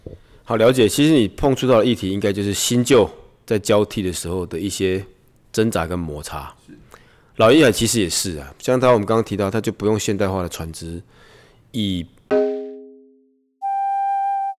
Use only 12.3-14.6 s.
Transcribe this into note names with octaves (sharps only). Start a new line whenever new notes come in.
C4 G#4 D#5
G5